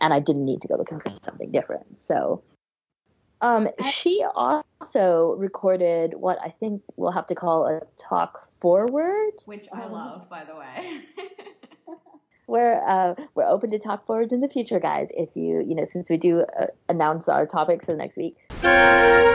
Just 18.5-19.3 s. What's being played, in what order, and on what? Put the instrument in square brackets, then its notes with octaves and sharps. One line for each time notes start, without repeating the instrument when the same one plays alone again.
[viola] C4 C#5 [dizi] F4 [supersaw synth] A#4 [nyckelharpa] G5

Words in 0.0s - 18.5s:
And I didn't need to go looking for something different. So um, she also recorded what I think we'll have to call a talk forward. Which I um, love, by the way. we're uh, we're open to talk forwards in the future, guys. If you you know, since we do uh, announce our topics for the next week,